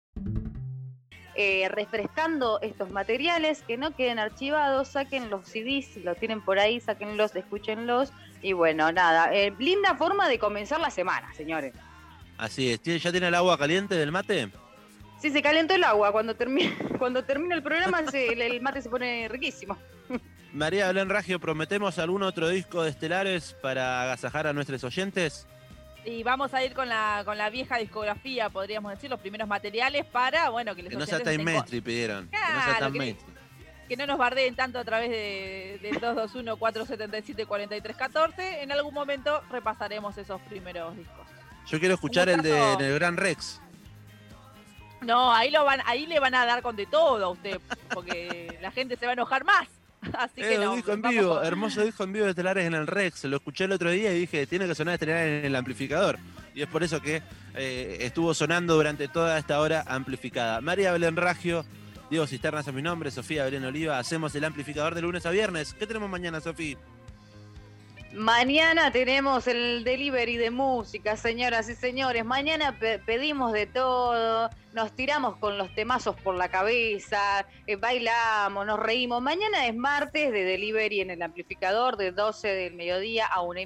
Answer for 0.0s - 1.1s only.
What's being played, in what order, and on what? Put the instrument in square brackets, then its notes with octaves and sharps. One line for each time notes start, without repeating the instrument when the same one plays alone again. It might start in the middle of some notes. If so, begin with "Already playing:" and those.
[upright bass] G3
A2
A3
D3
C3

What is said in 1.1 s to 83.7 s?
eh, refrescando estos materiales, que no queden archivados. Saquen los CDs, si lo tienen por ahí, sáquenlos, escúchenlos. Y bueno, nada, eh, linda forma de comenzar la semana, señores. Así es, ¿Tiene- ¿ya tiene el agua caliente del mate? Sí, se calentó el agua. Cuando termina, cuando termina el programa, se- el, el mate se pone riquísimo. María Belén Ragio, ¿prometemos algún otro disco de Estelares para agasajar a nuestros oyentes? Y vamos a ir con la, con la vieja discografía, podríamos decir, los primeros materiales para, bueno, que los Que no sea con- mainstream, pidieron. que no sea tan que- mainstream. que no nos bardeen tanto a través de, del 221-477-4314. En algún momento repasaremos esos primeros discos. Yo quiero escuchar el de el Gran Rex. No, ahí lo van, ahí le van a dar con de todo a usted, porque la gente se va a enojar más. Así que Eh, no. un disco en vivo, con- hermoso disco en vivo de Estelares en el Rex. Lo escuché el otro día y dije, tiene que sonar Estelares en el amplificador. Y es por eso que eh, estuvo sonando durante toda esta hora amplificada. María Belén Ragio, Diego Cisternas es mi nombre, Sofía Belén Oliva. Hacemos el amplificador de lunes a viernes. ¿Qué tenemos mañana, Sofía? Mañana tenemos el delivery de música, señoras y señores. Mañana pe- pedimos de todo, nos tiramos con los temazos por la cabeza, eh, bailamos, nos reímos. Mañana es martes de delivery en el amplificador de 12 del mediodía a una y